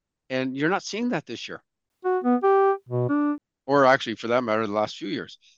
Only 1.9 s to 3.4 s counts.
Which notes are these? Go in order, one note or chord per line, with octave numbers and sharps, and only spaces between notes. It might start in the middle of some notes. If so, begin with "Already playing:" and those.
F#4
B3
G4
B2
D4